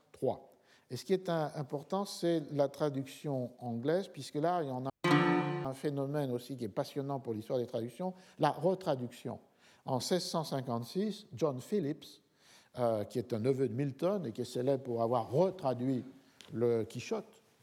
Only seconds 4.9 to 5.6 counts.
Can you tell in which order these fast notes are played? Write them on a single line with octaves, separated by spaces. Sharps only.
F3 E2 D3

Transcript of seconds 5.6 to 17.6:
un phénomène aussi qui est passionnant pour l'histoire des traductions, la retraduction. En 1656, John Phillips, euh, qui est un neveu de Milton et qui est célèbre pour avoir retraduit le Quichotte,